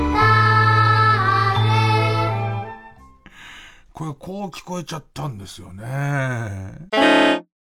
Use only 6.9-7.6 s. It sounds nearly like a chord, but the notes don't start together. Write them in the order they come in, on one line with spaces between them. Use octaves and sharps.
A3 C#4 F3 D#4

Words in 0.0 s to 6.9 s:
これこう聞こえちゃったんですよね。